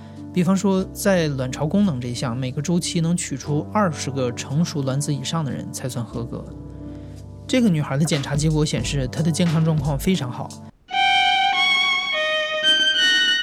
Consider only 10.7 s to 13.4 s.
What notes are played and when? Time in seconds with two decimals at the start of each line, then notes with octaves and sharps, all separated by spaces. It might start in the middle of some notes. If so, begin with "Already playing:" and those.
10.92 F#5 G5
11.55 C#6
12.14 D#5
12.64 G6
12.96 F#6 A#6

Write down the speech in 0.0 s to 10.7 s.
比方说，在卵巢功能这一项，每个周期能取出二十个成熟卵子以上的人才算合格。这个女孩的检查结果显示，她的健康状况非常好，